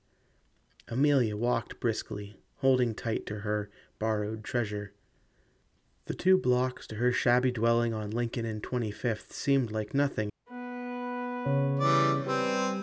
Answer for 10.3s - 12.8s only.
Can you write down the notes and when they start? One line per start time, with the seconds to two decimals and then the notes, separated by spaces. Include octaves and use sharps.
10.49 B3 B4
11.46 C#3 C#5
11.79 E3 G3 D5
12.27 G3 C4 B4 G#5